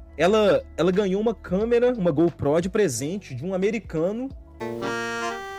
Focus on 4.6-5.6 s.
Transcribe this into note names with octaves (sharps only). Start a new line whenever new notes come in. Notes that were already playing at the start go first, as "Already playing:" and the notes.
Already playing: A#2 A3
C#3 G3 A#3
F4
G4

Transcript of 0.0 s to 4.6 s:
ela, ela ganhou uma câmera, uma GoPro de presente de um americano